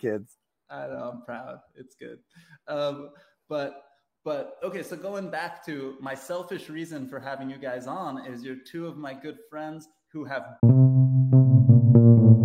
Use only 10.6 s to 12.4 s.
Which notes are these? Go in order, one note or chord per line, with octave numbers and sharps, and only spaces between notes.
A#2
C3
C3
A#2
A2
A#2
A#2
A2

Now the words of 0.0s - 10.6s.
kids. I know I'm proud. It's good. Um, but but okay, so going back to my selfish reason for having you guys on is you're two of my good friends who have